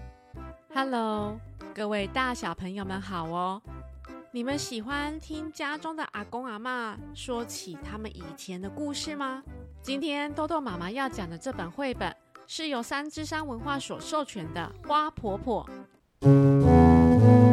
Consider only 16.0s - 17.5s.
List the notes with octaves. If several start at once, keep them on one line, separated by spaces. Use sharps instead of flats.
C#3
E2 B3
A2 B3